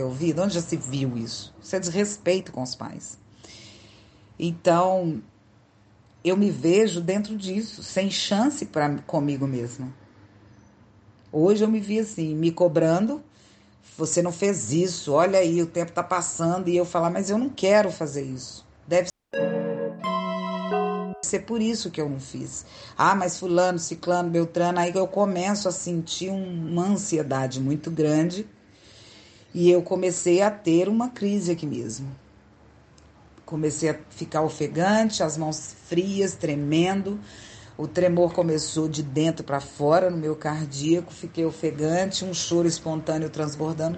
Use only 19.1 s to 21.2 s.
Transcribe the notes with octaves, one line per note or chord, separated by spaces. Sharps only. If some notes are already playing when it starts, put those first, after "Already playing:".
D3 F3 A3 A#4 C#5
F#3 E5 B5 C6 C7
G#4 F#5